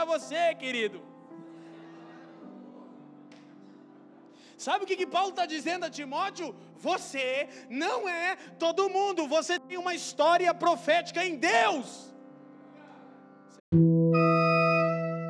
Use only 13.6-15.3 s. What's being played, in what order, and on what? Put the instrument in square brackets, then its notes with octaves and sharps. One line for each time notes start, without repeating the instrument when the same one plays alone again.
[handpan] E3
[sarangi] E5 [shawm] D#6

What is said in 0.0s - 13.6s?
você, querido? Sabe o que, que Paulo está dizendo a Timóteo? Você não é todo mundo, você tem uma história profética em Deus. Isso